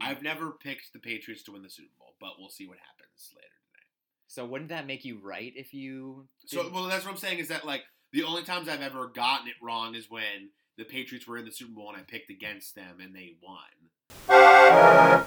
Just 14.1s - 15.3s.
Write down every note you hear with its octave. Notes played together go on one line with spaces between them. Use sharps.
D4 G4 C5 F5 F#5 C#6
C#3 E3 F3 G#3 C#4 A#4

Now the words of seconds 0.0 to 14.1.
I've never picked the Patriots to win the Super Bowl, but we'll see what happens later today. so wouldn't that make you right if you? So, didn't- well, that's what I'm saying is that like the only times I've ever gotten it wrong is when the Patriots were in the Super Bowl and I picked against them and they won.